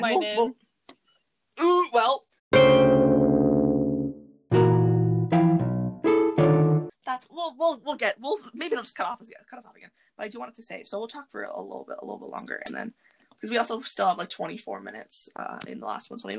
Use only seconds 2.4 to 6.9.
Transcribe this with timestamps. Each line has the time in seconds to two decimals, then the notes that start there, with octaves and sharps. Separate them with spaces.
2.53 D2 C#3 C5 G5
4.51 A#2 E3 F#4 A#4
5.32 E3 F3 E4 E5 F5 G5
5.59 B1
6.04 E4 G#4 A4
6.38 D3 D#3 F4 A4 C#5 D5